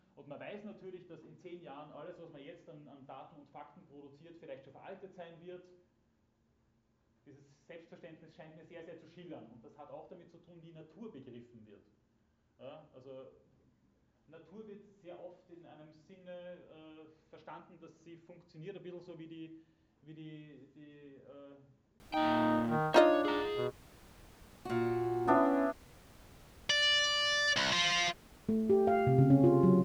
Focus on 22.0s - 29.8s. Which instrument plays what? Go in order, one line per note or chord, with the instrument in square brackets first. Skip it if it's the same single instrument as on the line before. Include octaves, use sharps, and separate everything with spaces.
[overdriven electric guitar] A#2 G5 [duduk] D#4
[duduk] D#3
[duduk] D4 [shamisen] D#4 F4 D#5 [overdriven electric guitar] C#5
[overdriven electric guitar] G#4 A#5
[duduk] B2
[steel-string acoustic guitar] A#2 F#4
[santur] B3 D4 E4 [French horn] C#4
[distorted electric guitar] D5
C2
F4 C5
[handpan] A3
G4
F5
C3
C#3
C#4
F4
F#3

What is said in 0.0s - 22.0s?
Und man weiß natürlich, dass in zehn Jahren alles, was man jetzt an, an Daten und Fakten produziert, vielleicht schon veraltet sein wird. Dieses Selbstverständnis scheint mir sehr, sehr zu schillern. Und das hat auch damit zu tun, wie Natur begriffen wird. Ja, also Natur wird sehr oft in einem Sinne äh, verstanden, dass sie funktioniert, ein bisschen so wie die, wie die, die, äh,